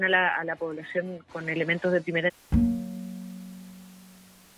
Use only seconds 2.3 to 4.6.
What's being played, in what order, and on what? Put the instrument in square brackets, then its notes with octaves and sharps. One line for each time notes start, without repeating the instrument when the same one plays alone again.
[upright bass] F#3 A#3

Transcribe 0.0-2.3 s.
a la, a la, población con elementos de primera